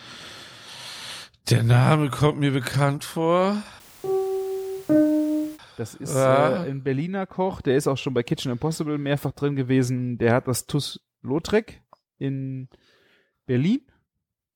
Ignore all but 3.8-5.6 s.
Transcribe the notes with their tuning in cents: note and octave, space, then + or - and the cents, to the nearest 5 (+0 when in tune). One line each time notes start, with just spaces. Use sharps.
G4 -40
D#4 -35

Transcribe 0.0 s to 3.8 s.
Der Name kommt mir bekannt vor.